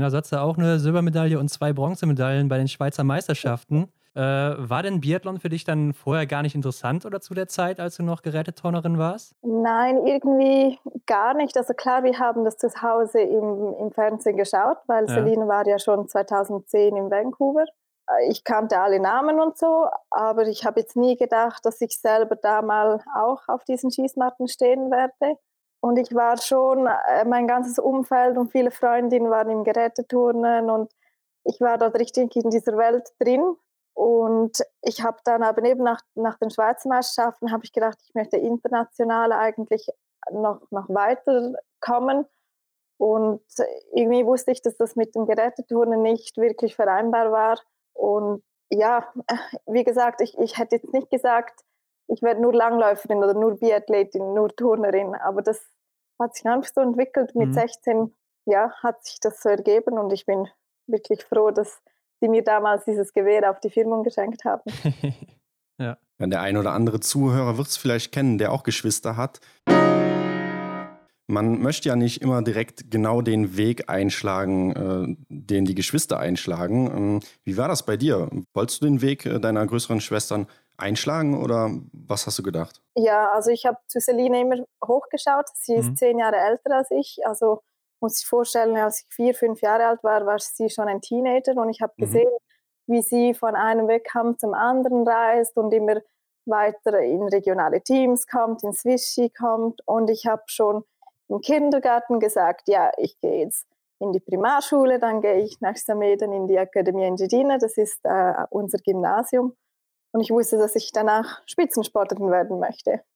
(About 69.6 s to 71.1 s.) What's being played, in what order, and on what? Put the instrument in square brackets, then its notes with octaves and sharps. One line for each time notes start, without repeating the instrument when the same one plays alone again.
[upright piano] C#3 F3 F#3 D#4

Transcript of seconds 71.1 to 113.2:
Man möchte ja nicht immer direkt genau den Weg einschlagen, äh, den die Geschwister einschlagen. Ähm, wie war das bei dir? Wolltest du den Weg äh, deiner größeren Schwestern einschlagen oder was hast du gedacht? Ja, also ich habe zu Celine immer hochgeschaut. Sie ist mhm. zehn Jahre älter als ich. Also muss ich vorstellen, als ich vier, fünf Jahre alt war, war sie schon ein Teenager und ich habe mhm. Wie sie von einem Wettkampf zum anderen reist und immer weiter in regionale Teams kommt, in Swishy kommt. Und ich habe schon im Kindergarten gesagt, ja, ich gehe jetzt in die Primarschule, dann gehe ich nach Sameden in die Akademie Engiadina, das ist äh, unser Gymnasium. Und ich wusste, dass ich danach Spitzensportlerin werden möchte.